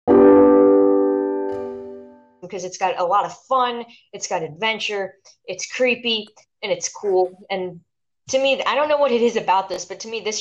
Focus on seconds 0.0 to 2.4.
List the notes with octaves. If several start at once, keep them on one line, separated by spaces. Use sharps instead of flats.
B3 D4 G4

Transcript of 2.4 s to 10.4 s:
because it's got a lot of fun. It's got adventure. It's creepy and it's cool. And to me, I don't know what it is about this, but to me, this